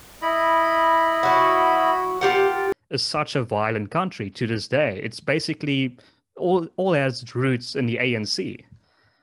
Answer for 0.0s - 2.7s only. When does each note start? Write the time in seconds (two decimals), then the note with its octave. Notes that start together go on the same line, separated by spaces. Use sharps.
0.22 E4 D#5 B5
1.23 F#3 F#4
2.21 F4 G4 A#4 F#5